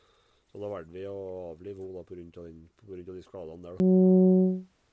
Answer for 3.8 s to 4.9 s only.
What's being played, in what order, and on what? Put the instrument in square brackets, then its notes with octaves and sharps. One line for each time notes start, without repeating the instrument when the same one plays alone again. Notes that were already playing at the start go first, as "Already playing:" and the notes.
Already playing: [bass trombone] F#3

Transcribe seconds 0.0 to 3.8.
Så da valgte vi å avlive henne pga. av, av de skadene der.